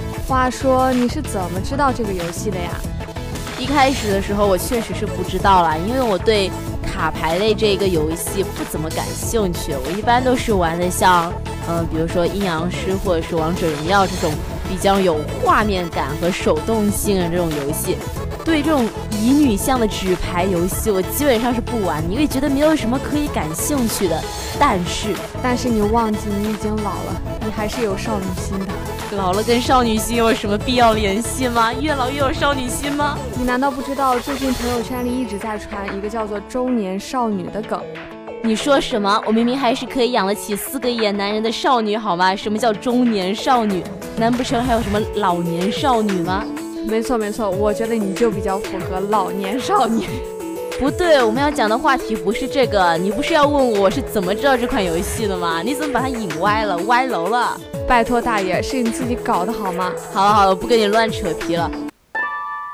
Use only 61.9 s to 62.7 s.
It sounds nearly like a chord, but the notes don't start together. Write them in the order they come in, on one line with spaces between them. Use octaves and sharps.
A5 B5 D6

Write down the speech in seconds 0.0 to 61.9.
话说你是怎么知道这个游戏的呀？一开始的时候我确实是不知道啦，因为我对卡牌类这个游戏不怎么感兴趣。我一般都是玩的像嗯，比如说阴阳师或者是王者荣耀这种比较有画面感和手动性的这种游戏。对这种乙女向的纸牌游戏，我基本上是不玩，因为觉得没有什么可以感兴趣的。但是，但是你忘记你已经老了，你还是有少女心的。老了跟少女心有什么必要联系吗？越老越有少女心吗？你难道不知道最近朋友圈里一直在传一个叫做“中年少女”的梗？你说什么？我明明还是可以养得起四个野男人的少女，好吗？什么叫中年少女？难不成还有什么老年少女吗？没错没错，我觉得你就比较符合老年少女。不对，我们要讲的话题不是这个。你不是要问我是怎么知道这款游戏的吗？你怎么把它引歪了，歪楼了？拜托大爷，是你自己搞的好吗？好了好了，不跟你乱扯皮了。